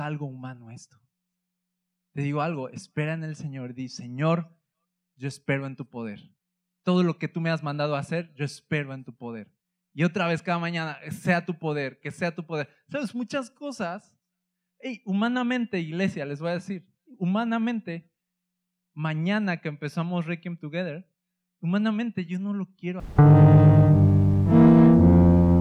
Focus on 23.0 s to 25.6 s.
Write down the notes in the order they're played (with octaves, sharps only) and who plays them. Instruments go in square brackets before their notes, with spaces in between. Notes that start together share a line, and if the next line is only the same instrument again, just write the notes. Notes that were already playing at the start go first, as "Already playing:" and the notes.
[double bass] G#2 D#3 [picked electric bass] D3
[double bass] G2
E3 A#3
F2